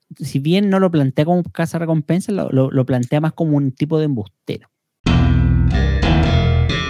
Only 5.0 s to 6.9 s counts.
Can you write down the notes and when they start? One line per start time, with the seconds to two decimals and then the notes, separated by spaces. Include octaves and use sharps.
5.06 B1 E2 C3
5.70 C2 G2
6.02 D1 D#2 C3 E3
6.23 E1 A#2
6.69 C3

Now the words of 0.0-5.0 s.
si bien no lo plantea como casa recompensa, lo, lo- lo plantea más como un tipo de embustero.